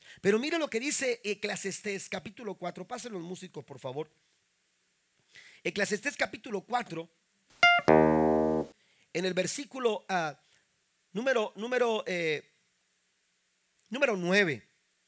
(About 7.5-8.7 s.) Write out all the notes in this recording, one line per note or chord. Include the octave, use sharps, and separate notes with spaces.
F5
D#2